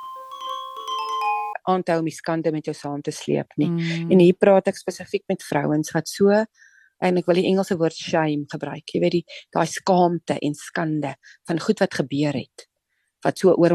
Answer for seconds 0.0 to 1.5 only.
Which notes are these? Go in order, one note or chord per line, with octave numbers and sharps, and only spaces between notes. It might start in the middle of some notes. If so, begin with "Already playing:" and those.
Already playing: C6
C5
C#6
C6
C5 C#6
A4 C#6
C6
A5
A4 C6
G#5
F#5